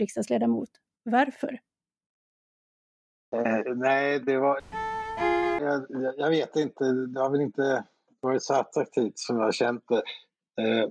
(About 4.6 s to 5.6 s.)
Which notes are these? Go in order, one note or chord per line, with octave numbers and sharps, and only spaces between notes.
A4
F4 G#4